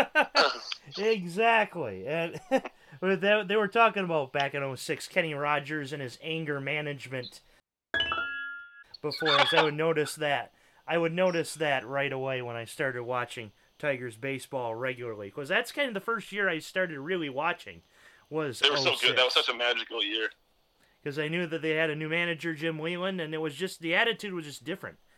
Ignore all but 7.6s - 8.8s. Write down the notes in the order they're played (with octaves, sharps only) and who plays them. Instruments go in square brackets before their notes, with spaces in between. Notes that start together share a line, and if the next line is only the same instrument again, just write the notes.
[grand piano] G#6
F#7
E7
E6
F6